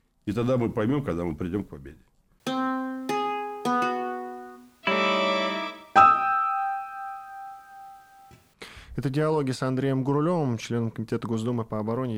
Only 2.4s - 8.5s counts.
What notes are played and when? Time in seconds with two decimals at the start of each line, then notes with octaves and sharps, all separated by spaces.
2.47 C4
3.09 G#4
3.65 B3
3.82 F#4
4.87 G3 A3 D#4 E4 C#5 E5 D6
5.96 G5 D#6 E6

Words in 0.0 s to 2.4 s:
И тогда мы поймем, когда мы придем к победе.